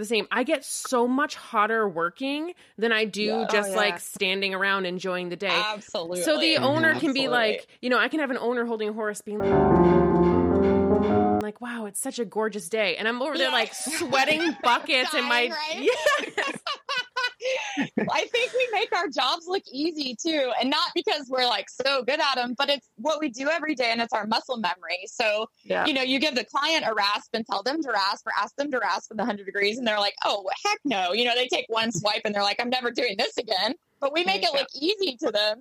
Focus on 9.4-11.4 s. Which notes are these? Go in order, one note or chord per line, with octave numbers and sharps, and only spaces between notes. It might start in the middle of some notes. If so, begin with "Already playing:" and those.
Already playing: G1 G3
D2
F3
D#2
F3
F2
G3
F2
G#3
G#2